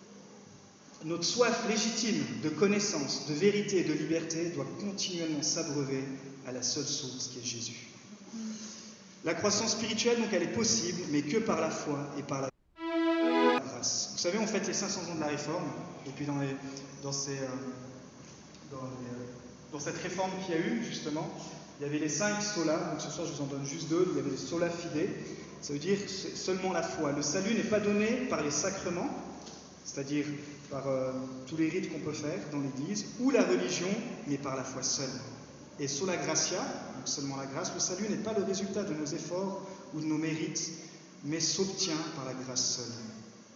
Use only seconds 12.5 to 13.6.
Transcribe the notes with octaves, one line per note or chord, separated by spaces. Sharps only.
E4
B3 G#4 B4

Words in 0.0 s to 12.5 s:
Notre soif légitime de connaissance, de vérité et de liberté doit continuellement s'abreuver à la seule source qui est Jésus. La croissance spirituelle, donc, elle est possible, mais que par la foi et par la